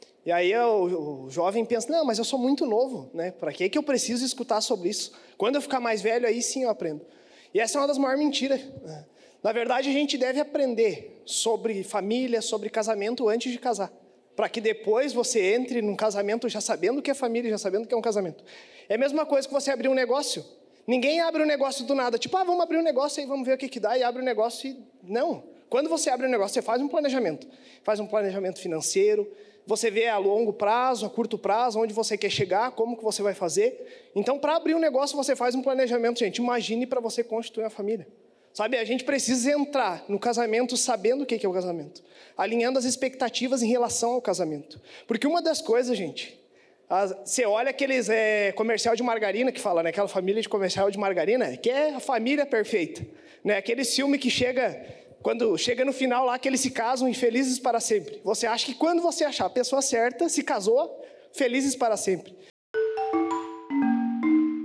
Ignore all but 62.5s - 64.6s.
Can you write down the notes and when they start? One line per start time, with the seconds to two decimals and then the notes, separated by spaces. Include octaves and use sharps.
62.74 A4
62.97 G5
63.13 E4
63.31 B5
63.70 C#4
63.82 A#3
64.23 D#4